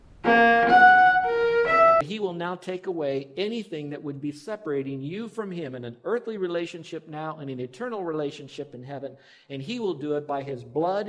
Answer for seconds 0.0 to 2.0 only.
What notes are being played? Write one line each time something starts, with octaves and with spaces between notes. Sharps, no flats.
A#3
F#5
A#4
E5